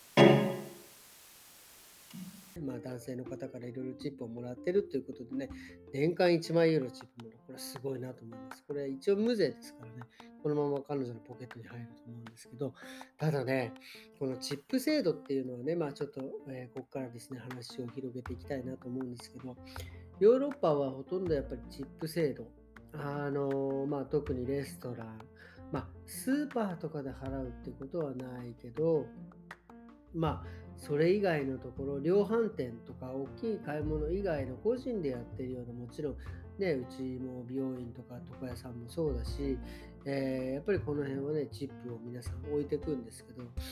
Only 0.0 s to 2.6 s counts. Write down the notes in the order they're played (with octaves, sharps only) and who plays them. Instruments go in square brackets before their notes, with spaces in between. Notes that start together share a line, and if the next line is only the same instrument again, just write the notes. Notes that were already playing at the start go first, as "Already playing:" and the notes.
[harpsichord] C#2 D3 E3 F#3 G#4